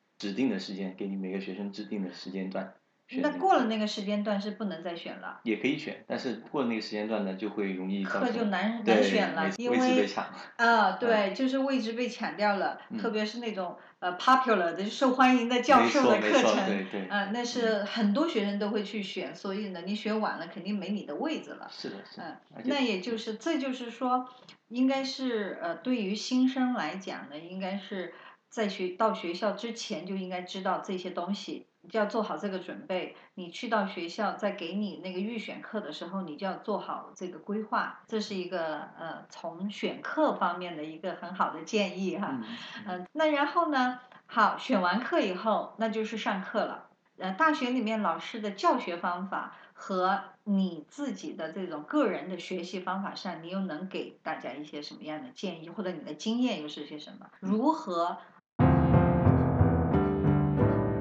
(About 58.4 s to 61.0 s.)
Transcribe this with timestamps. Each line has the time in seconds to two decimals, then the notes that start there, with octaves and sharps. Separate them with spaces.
58.59 E1 D2 C3 F3 C4
58.92 E1 D2 C3 F3 C4
59.25 F1 E2 C3
59.58 F1 E2 C3
59.91 D2 D3 G3
60.24 D2 D3 G3
60.57 B1 A2 G3 B3 D4